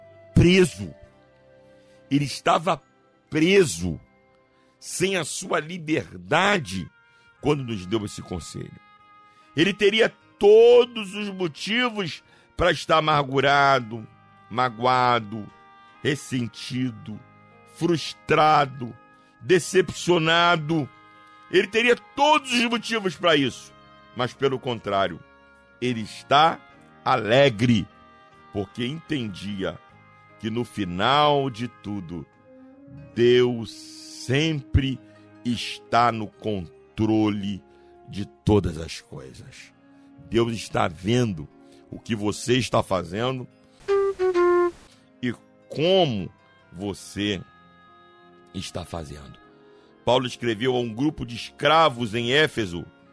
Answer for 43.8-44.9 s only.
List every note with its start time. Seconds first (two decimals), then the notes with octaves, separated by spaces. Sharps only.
43.88 G4
44.19 F#4
44.34 F4